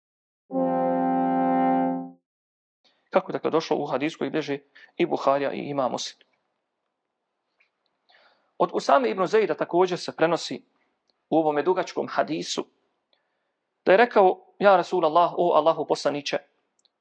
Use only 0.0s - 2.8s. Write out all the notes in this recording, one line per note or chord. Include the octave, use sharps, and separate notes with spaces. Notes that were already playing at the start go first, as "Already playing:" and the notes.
F3 G3 C4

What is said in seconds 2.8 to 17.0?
Kako dakle došlo u hadisku i beže i Buharija i ima Muslim. Od Usame ibn Zejda također se prenosi u ovom dugačkom hadisu da je rekao, ja Rasulallah, o Allahu poslaniće,